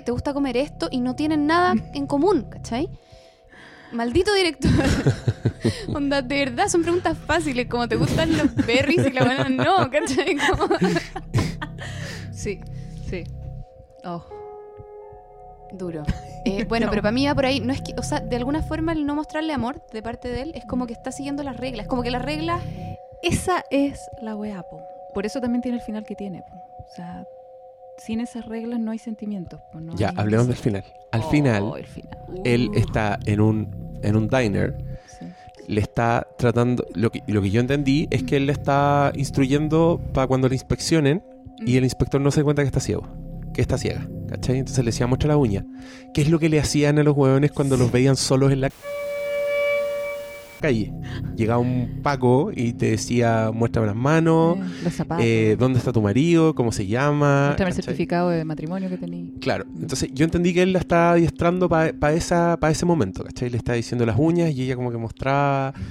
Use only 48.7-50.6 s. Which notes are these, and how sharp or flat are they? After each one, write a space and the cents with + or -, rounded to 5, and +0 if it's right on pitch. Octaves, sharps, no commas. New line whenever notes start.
A#4 +0 D5 -35